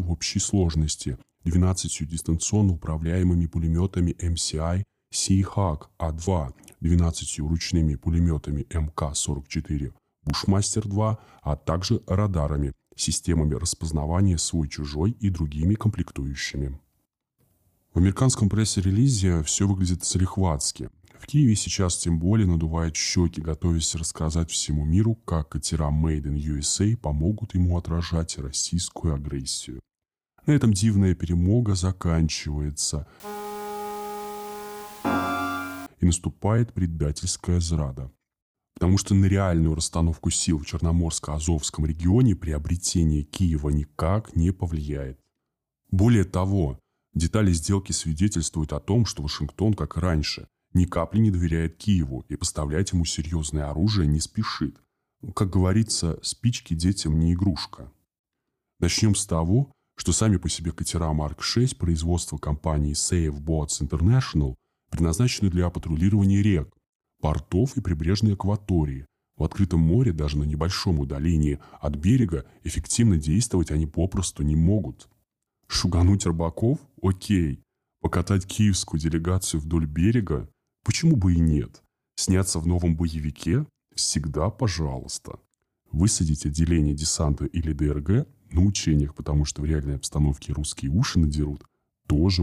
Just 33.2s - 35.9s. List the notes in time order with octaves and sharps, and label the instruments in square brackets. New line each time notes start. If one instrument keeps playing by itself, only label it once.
[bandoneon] G#3
[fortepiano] F#2 G#5 [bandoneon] F5 D6 E6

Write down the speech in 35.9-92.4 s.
и наступает предательская зрада. Потому что на реальную расстановку сил в Черноморско-Азовском регионе приобретение Киева никак не повлияет. Более того, детали сделки свидетельствуют о том, что Вашингтон, как раньше, ни капли не доверяет Киеву и поставлять ему серьезное оружие не спешит. Как говорится, спички детям не игрушка. Начнем с того, что сами по себе катера Марк-6 производства компании Safe Boats International предназначены для патрулирования рек, портов и прибрежной акватории. В открытом море, даже на небольшом удалении от берега, эффективно действовать они попросту не могут. Шугануть рыбаков– окей. Покатать киевскую делегацию вдоль берега Почему бы и нет? Сняться в новом боевике? Всегда пожалуйста. Высадить отделение десанта или ДРГ на учениях, потому что в реальной обстановке русские уши надерут, тоже